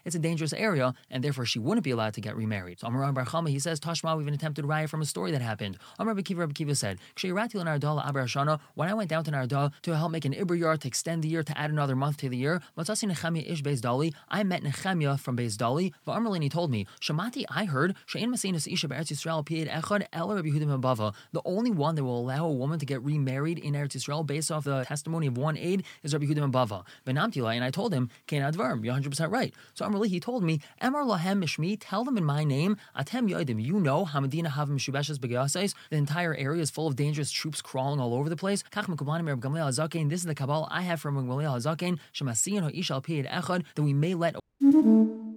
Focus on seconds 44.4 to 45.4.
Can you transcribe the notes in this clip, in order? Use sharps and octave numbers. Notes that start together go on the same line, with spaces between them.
C#4
D#4
A3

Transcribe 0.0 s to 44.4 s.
It's a dangerous area, and therefore she wouldn't be allowed to get remarried. So Amar Bar Chama, he says, Tashma, we've even attempted raya from a story that happened. Amar Rabbi Kiva, Rabbi Kiva said, when I went down to Nardah to help make an Ibr yard to extend the year to add another month to the year, I met Nechemia from Beis Dali. V'Amarlin, he told me, Shamati, I heard, Shein Masinus Isha Be'eretz Yisrael Pied Echad El Rabbi Yehuda ben Bava. The only one that will allow a woman to get remarried in Eretz Yisrael based off the testimony of one aid is Rabbi Yehuda ben Bava. Benamtila, and I told him, Kain Advarm, you're 100% right. So Amarli, he told me, Emar Lahem Mishmi, tell them in my name, Atem Yoidim, you know, Hamadina Havim Shubeshes Begayasais, the entire area is full of dangerous troops crawling all over the place. This is the Kabbalah I have from Gamliel Pied Echad, that we may let a